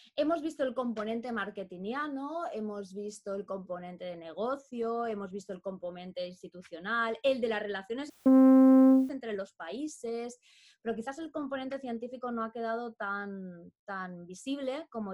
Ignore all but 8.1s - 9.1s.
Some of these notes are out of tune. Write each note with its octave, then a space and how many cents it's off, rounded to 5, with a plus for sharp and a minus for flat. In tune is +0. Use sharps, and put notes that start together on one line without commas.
C4 +10